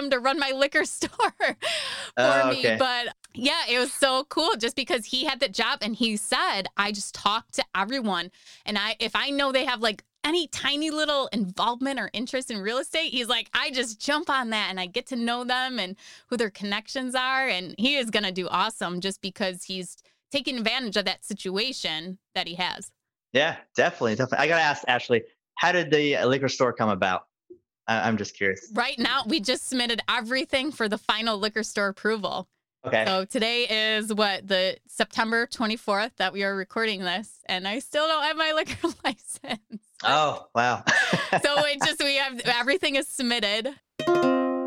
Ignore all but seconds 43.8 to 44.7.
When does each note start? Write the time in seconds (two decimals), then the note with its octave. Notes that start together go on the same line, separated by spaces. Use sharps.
43.99 D#5
44.07 F4
44.15 D#5
44.22 C4